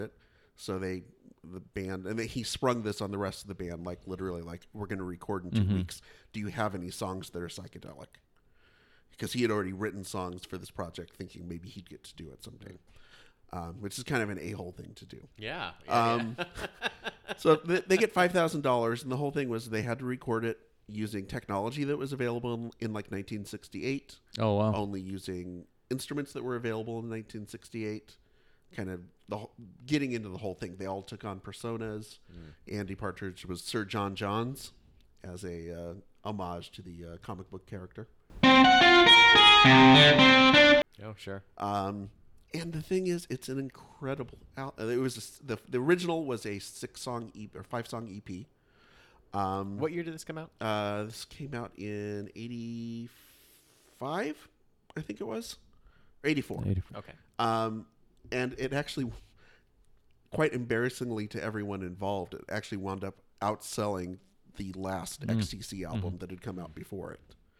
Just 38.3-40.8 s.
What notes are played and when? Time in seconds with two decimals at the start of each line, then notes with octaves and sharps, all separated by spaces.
38.44 C4
38.65 F#5
38.81 F4
39.07 A#4
39.35 G#4
39.65 C3
39.94 D3
40.19 C4
40.54 D4